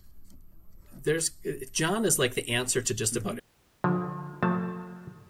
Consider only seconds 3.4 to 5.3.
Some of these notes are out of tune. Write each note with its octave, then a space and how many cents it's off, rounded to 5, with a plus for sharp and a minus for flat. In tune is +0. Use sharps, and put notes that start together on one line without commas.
D3 +0 F3 +35
F3 +45 A3 +30 A5 +0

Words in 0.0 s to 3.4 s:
there's John is like the answer to just about mm-hmm.